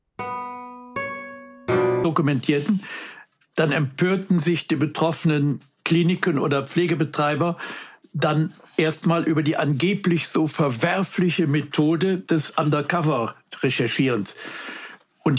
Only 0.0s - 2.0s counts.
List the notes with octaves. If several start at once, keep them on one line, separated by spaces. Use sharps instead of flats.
B3
C#5
B2 F3 G3 D4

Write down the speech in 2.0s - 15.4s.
dokumentierten, dann empörten sich die betroffenen Kliniken oder Pflegebetreiber dann erstmal über die angeblich so verwerfliche Methode des Undercover-Recherchierens. Und